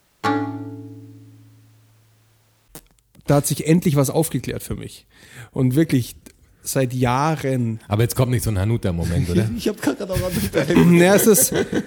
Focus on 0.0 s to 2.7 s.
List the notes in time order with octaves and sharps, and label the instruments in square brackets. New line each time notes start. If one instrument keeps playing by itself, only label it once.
[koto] A2 C#4 D4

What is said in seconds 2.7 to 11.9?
da hat sich endlich was aufgeklärt für mich. Und wirklich seit Jahren. Aber jetzt kommt nicht so ein Hanuta-Moment, oder? Ich habe gerade auch an Ja, es ist,